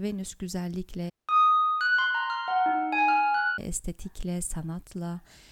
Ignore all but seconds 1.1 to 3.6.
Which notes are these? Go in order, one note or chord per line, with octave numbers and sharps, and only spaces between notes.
D#6
F#6
C6
A#5
F6
F#5
D#4
G#5
F6
F#6